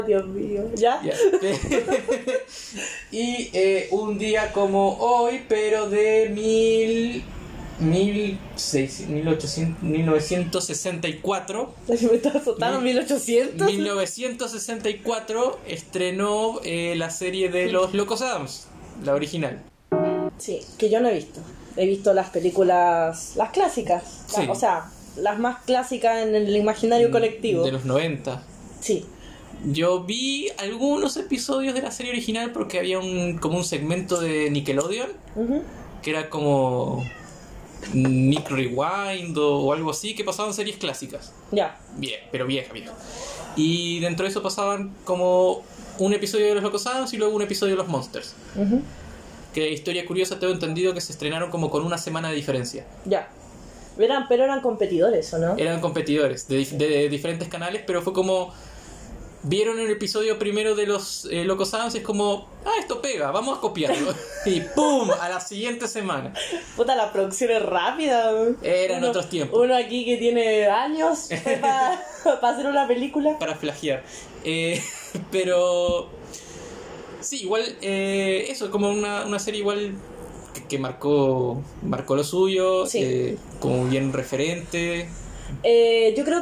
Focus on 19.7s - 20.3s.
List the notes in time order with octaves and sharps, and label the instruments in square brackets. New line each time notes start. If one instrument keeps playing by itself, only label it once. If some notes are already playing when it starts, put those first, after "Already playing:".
[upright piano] F3 D#4 F#4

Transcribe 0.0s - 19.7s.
Dios mío. ¿Ya? Ya. y eh, un día como hoy, pero de mil, mil seis- mil ochocientos- 1964. Me estaba azotando Mil- 1800. 1964 estrenó eh, la serie de los Locos Adams, la original.